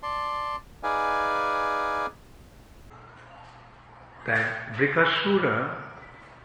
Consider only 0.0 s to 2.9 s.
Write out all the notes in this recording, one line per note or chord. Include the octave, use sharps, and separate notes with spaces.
D5 A5 C6
D#4 G#4 B4 D5 F5 G#5